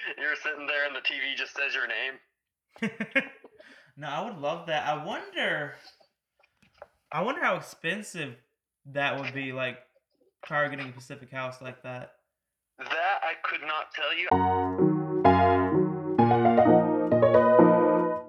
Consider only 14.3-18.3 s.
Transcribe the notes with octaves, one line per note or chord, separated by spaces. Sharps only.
F#2 F#5 A#5
D#3 F#3
F#2 F5 G#5
D#3 F#3
A#2 G#5
F#5
F5
D#5 F#5
F3 A#3 D#4
A#2 D#5
C#5
B4 D#5
F3 A#3 D#4